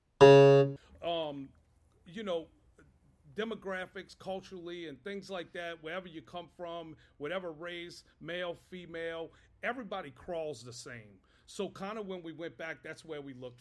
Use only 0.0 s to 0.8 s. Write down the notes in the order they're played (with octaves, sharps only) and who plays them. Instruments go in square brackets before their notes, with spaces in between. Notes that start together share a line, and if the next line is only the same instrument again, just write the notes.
[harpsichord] C#3